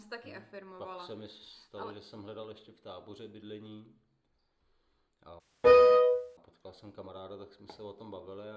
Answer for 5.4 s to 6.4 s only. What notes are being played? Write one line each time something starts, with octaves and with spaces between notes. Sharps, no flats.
B4 D#5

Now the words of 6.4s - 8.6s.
potkal jsem kamaráda, tak jsme se o tom bavili a